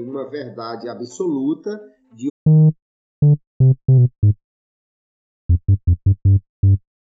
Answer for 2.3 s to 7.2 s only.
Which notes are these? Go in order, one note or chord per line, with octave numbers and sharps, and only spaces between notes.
D#3
D3
C3
C3
B2
G#2
F2
G2
F2
G2
G2
G2